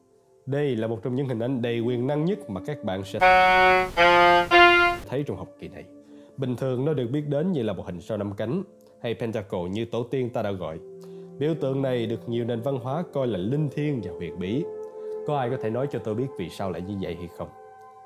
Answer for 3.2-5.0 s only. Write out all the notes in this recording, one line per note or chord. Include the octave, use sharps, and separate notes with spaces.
F#3
F3
F4